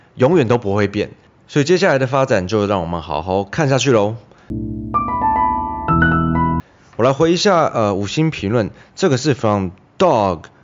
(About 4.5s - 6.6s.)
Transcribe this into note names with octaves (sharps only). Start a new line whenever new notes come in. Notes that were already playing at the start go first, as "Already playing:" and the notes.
Already playing: B1 A2 A3 D4
D6
B5
A5
B5
E1 E2 E3 E6
F#6
E6
B5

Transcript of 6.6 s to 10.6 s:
我来回一下，呃，五星评论，这个是 from dog